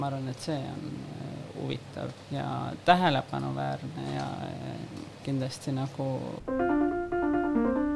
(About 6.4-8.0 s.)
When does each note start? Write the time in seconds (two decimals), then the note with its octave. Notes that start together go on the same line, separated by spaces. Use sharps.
6.48 C4
6.59 F4
6.69 D4
6.81 F4
6.91 F4
7.12 F4
7.22 D4
7.33 F4
7.43 D4
7.55 A#3
7.65 C4
7.76 D4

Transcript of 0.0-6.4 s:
ma arvan, et see on äh, huvitav ja tähelepanuväärne ja äh, kindlasti nagu